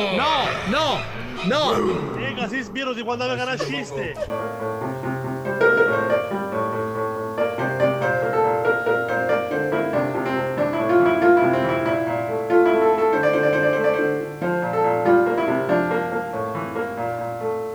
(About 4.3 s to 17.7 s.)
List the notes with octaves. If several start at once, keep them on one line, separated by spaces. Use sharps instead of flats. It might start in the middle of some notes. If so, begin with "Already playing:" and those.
Already playing: A2 D5
A#3
A2
C3
C3
C3
G3 C5
A#4
A#3
A#4
A2
C5
A#3 D5
G3
A2
A2
A2
A2
A#3 D5
C3 C5
C3 D5
A#2 C5
A#3
A4
A#2
A#3 A#4
A#2 A#4
A#2 C5
A#3 D5
D3 C5
A#3 E4
C3 D4
C3
C4
C3
E3 D4
E4
A2
F4
E3
E4
A#3 F4
E4
C3
C4
E3 E4
A#2 E4
A#2
A3
A3 F4
E4
A3
A4
A3
A4
D3 C5
D5
D3 C5
D5
D3 C5
D5
A3 C5
D5
D3 C5
D3
F3 C5
A#2
A4
A#2
G3 F4
A#3
E4
C3
F3 D4
A#3
A#3
A2
E3
A#3
A#2
A#2
A3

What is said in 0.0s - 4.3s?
No! No! No! Mica si sbirro di quando aveva nasciste!